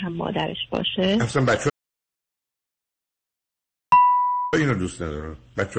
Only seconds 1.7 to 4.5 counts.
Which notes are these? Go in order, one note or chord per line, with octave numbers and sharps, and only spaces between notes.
B5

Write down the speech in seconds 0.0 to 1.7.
هم مادرش باشه. اصلا بچه